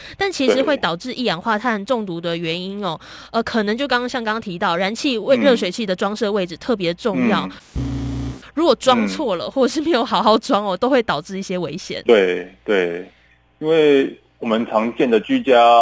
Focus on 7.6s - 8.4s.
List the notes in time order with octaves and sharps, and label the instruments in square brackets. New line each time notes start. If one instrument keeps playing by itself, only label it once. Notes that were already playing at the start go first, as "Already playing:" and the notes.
[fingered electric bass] C2 B2 C#4